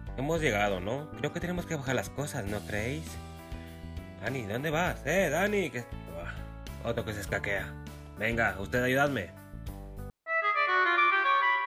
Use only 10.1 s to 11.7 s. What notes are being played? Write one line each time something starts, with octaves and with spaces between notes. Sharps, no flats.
E5
G#4
D5
F#4
F4
D6
G4
C#5
B5